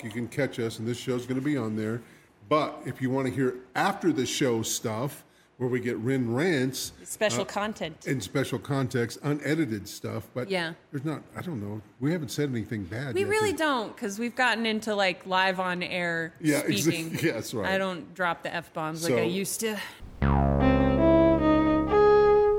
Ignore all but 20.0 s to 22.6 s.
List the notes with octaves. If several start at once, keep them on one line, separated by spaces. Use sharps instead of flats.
C#2
C4
E4
D#4
G#4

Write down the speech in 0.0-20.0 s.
You can catch us, and this show's going to be on there. But if you want to hear after the show stuff, where we get Ren rants, special uh, content. in special context, unedited stuff. But Yeah. there's not. I don't know. We haven't said anything bad. We yet, really did- don't because we've gotten into like live on air Yeah, exa- speaking. yeah, that's right. I don't drop the f bombs like I used to.